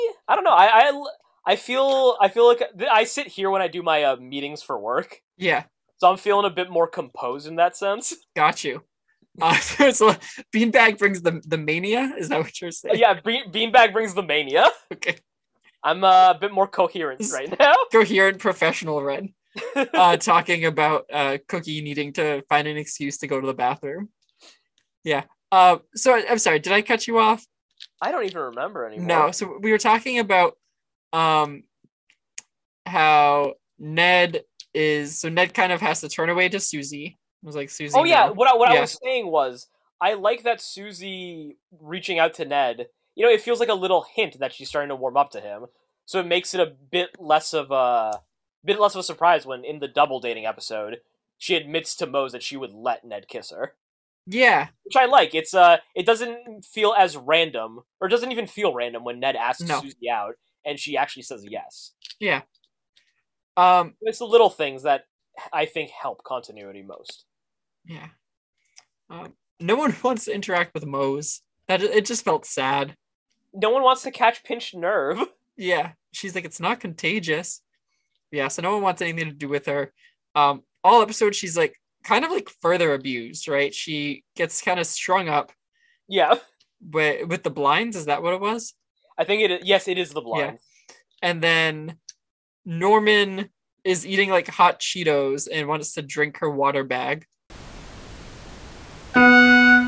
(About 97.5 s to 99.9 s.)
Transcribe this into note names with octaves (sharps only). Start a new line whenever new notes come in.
B3 F#5